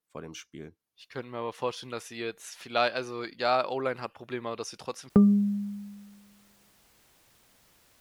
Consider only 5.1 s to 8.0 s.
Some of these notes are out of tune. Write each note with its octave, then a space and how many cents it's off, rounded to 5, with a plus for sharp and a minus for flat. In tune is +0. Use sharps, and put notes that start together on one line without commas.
G#3 -40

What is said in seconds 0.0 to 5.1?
vor dem Spiel. Ich könnte mir aber vorstellen, dass sie jetzt vielleicht, also ja, O-Line hat Probleme, aber dass sie trotzdem